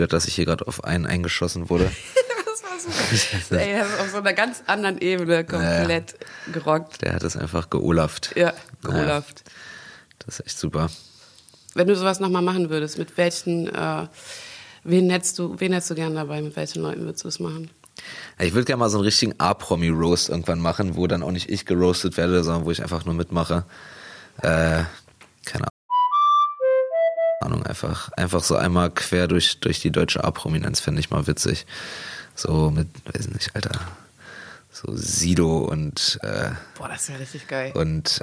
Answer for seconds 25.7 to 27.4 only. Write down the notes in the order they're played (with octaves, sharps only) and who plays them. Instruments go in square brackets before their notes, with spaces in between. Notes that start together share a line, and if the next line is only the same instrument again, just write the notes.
[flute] B5
D6
C5
E5
E5